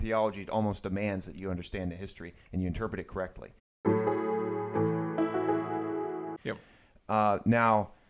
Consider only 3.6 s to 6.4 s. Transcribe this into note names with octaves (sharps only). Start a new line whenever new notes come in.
A2 F#3 A3 A4
G#4
A2 E3 A3
E4
F#4
G#4